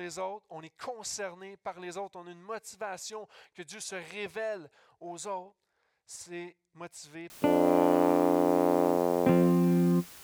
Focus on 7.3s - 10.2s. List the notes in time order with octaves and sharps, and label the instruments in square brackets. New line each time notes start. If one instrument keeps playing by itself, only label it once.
[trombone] F2 [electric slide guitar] D4
[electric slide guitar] F3 C4